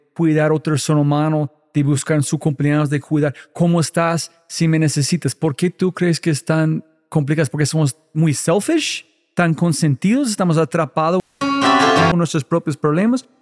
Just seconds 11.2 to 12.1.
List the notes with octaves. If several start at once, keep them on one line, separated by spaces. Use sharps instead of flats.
C#4
C4 F#4 G4 E5 A5 B5
F4 G4 A4 F5 G#5
F#2 E3 C#4